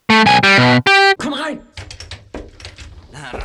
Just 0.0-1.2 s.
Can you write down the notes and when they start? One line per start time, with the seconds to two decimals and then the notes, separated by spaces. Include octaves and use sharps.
0.10 A3
0.26 B1 G#5
0.44 G3
0.58 B2
0.87 G4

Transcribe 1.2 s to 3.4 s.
Komm rein! Na,